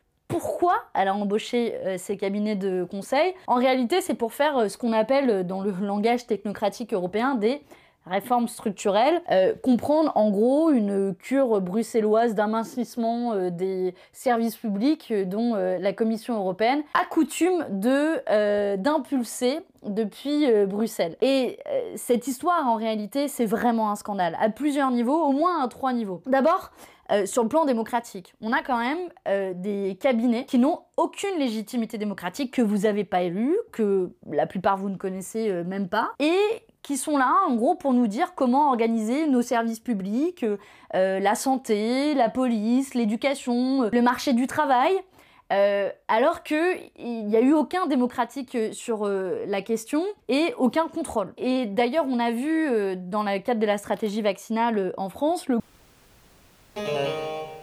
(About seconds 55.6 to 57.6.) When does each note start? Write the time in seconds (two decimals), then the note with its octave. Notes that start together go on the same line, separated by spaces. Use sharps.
56.76 G#3
56.86 D3
56.95 C#3
57.04 D#3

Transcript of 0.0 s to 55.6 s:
pourquoi elle a embauché euh, ces cabinets de conseil. En réalité, c'est pour faire euh, ce qu'on appelle dans le langage technocratique européen des réforme structurelle, euh, comprendre en gros une cure bruxelloise d'amincissement euh, des services publics euh, dont la Commission européenne a coutume de d'impulser depuis Bruxelles. Et cette histoire en réalité c'est vraiment un scandale à plusieurs niveaux, au moins à trois niveaux. D'abord, sur le plan démocratique. On a quand même des cabinets qui n'ont aucune légitimité démocratique, que vous n'avez pas élu, que la plupart vous ne connaissez même pas, et qui sont là en gros pour nous dire comment organiser nos services publics, euh, la santé, la police, l'éducation, euh, le marché du travail. Euh, alors que il n'y a eu aucun démocratique sur la question et aucun contrôle. Et d'ailleurs, on a vu dans le cadre de la stratégie vaccinale en France, le